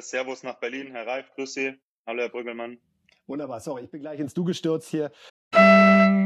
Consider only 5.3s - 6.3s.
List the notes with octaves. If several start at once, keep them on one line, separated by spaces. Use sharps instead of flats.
G3 E5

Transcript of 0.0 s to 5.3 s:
Servus nach Berlin. Herr Reif, grüß Sie. Hallo, Herr Brüggelmann. Wunderbar, sorry, ich bin gleich ins Du gestürzt hier.